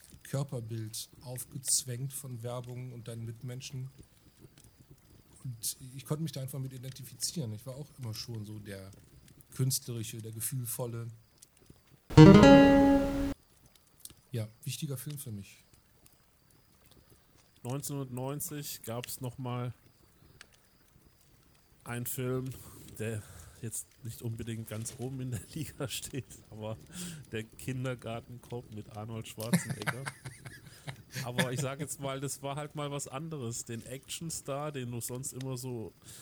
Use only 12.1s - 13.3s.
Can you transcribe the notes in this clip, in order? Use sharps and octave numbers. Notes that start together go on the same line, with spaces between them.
D#3
G3
G#3
C#4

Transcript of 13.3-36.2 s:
Ja, wichtiger Film für mich. 1990 gab es nochmal einen Film, der jetzt nicht unbedingt ganz oben in der Liga steht, aber der Kindergartenkopf mit Arnold Schwarzenegger. aber ich sage jetzt mal, das war halt mal was anderes. Den Actionstar, den du sonst immer so.